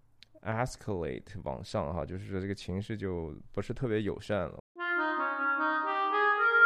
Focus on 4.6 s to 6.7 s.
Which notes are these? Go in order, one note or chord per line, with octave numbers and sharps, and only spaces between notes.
F4
D#4
C#4
C#4
D#4
G4
G#4
A#4